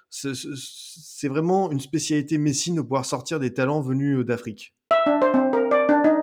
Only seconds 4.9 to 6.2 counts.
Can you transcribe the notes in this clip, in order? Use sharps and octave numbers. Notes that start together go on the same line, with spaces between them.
E5
D4
C5
C4
A#4
D5
D4
D#4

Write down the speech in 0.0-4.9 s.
C'est- vraiment une spécialité Messine de pouvoir sortir des talents venus euh, d'Afrique.